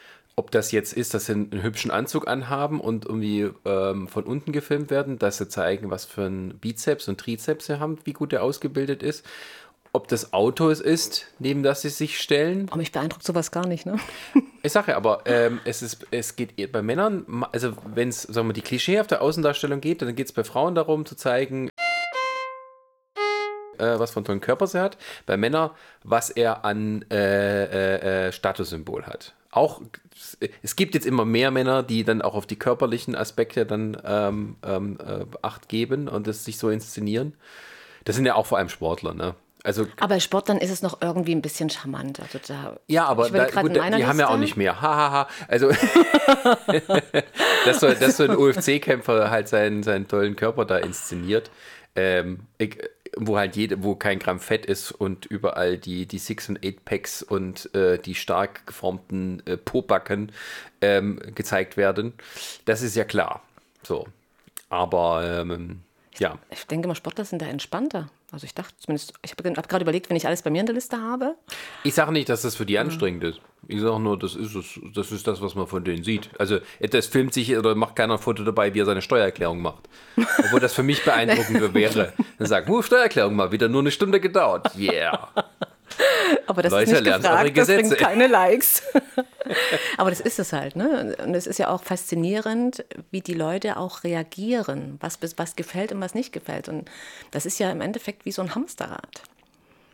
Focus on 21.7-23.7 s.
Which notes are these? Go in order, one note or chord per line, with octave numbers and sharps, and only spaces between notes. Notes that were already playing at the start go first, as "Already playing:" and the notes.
F5
C5
G#4